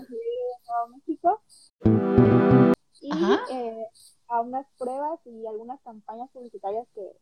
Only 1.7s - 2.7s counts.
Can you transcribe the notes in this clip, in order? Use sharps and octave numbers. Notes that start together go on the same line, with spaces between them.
A2 E3 G3 B3
B2
A2
B2
C3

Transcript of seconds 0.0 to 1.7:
A México.